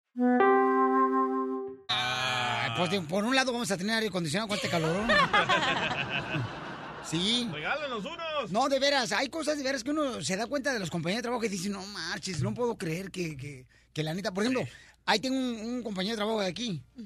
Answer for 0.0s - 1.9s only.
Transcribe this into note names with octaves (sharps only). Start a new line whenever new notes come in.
B3
C4 G4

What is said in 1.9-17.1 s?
Pues por un lado vamos a tener aire acondicionado con este calorón. Sí. Regálanos unos. No, de veras, hay cosas de veras que uno se da cuenta de los compañeros de trabajo y dice, no marches, no puedo creer que, que, que la neta, por ejemplo, ahí tengo un, un compañero de trabajo de aquí.